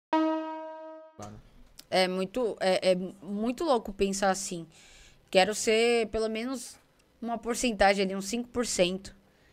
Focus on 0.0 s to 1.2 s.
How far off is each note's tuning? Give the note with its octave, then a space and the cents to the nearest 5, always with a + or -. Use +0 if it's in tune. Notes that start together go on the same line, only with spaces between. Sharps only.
D#4 +30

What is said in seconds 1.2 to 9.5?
sei lá, né? É muito, é, é muito louco pensar assim. Quero ser pelo menos uma porcentagem ali, uns 5%